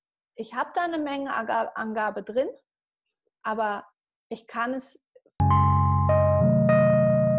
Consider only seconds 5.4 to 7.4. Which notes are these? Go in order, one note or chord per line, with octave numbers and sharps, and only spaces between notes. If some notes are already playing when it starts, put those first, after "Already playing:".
Already playing: F#2 C#3 G#3 G#5
C6
D#5
C3 D#3 F#3 A3
D#5